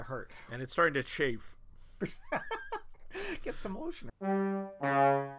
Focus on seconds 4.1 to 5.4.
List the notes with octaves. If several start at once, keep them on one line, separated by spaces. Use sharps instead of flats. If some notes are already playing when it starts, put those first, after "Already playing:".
G3
C#3